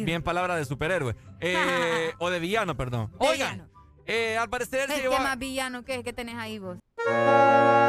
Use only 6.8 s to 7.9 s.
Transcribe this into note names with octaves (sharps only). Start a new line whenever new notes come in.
A#4
A#2 C#5
C#4
A#2
C#4